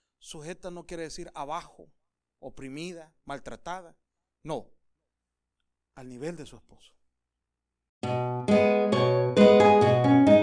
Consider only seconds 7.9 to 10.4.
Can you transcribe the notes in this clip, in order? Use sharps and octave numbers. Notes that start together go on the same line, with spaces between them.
B2
G#3 B3
B2 C#5
G#3 B3 B4
G#4
B2 F#4
C#4
G#3 D#4